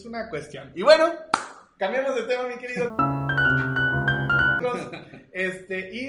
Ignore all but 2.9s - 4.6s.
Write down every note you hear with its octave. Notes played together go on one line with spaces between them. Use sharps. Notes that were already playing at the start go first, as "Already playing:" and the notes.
Already playing: A3
C#3 E6
G6
F#6
C3 F6
F#6
C#2
G6
F6
F#6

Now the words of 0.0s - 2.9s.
una cuestión. Y bueno, cambiamos de tema, mi querido